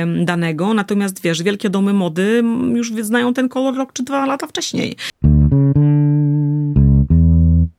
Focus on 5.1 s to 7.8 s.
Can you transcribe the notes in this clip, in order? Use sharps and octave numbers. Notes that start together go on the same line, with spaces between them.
D2
C#3
D3
C#2
E2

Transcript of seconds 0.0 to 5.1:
danego. Natomiast wiesz, wielkie domy mody już znają ten kolor rok czy dwa lata wcześniej.